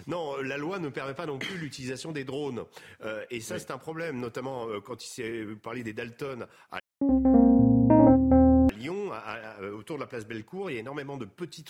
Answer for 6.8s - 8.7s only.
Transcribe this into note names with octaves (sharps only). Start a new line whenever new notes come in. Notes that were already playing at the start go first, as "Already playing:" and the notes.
C#4
C2 C4
C4
G#3 A#3
A#2
A#2
D#4
C#4
D#2 C4
D#2 C4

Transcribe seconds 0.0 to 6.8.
Non, euh, la loi ne permet pas non plus l'utilisation des drones. Euh, et ça, c'est un problème, notamment euh, quand il s'est parlé des Dalton à